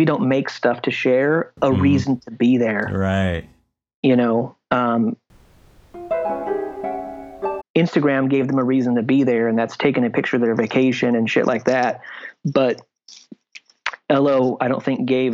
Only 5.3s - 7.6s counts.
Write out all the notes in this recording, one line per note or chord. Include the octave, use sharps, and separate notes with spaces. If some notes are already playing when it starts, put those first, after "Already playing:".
F4
B4 C5 E5
C#4 F4 B4 G#5
D#4 G4 G#4
C#4 E5 F#5 G5
G4 D5 A5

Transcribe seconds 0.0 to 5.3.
don't make stuff to share a Mhm. reason to be there. Right. You know, um,